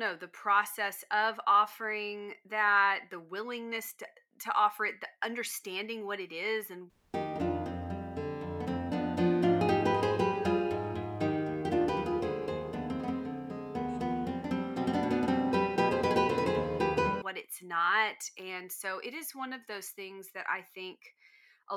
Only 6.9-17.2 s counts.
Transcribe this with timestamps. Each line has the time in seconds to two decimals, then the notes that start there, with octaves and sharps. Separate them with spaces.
7.14 D#3 D#4 G4
7.35 D#4
7.39 F2 D4 F4
7.66 F2 C4
7.90 G3
8.17 D3
8.41 F2
8.60 B3
8.67 F2 C4
8.92 F3 B3 D4
9.17 F3 B3 D4
9.42 G#2 D4 F4
9.61 G#4
9.69 G#2 D#4 G4
9.85 G4 B4
9.94 G#3
10.03 G#4 C5
10.19 G3 G4 B4
10.45 G3 F4 G#4
10.71 G#2
10.95 G#2
11.20 D#3 D#4 G4
11.46 D#2
11.65 G4
11.71 D#2 D4 F4
11.88 G4 B4
11.97 G3
12.06 F4 G#4
12.22 D3 G#4 C5
12.48 D#2 G#4 C5
12.73 D#2 B3 D4
12.90 C4
13.00 G#3 B3
13.08 C4
13.25 D3
13.50 G#3
13.75 D#2 B3
14.00 F3 B3
14.27 G3 C4
14.44 D4
14.51 G3 C4
14.76 B2 C4
14.87 C4
14.93 B3 D4
15.03 B2
15.10 B3 D4
15.23 D4
15.28 G3 C4
15.53 G3 G4 B4
15.78 B2 G4 B4
15.91 G#4 C5
16.03 B2 G4 B4
16.11 G#4
16.16 G4 B4
16.29 D3 C5
16.38 B4
16.46 G#4 C5
16.55 D#2
16.80 D#2 G4 B4
16.97 G4 B4
17.05 G3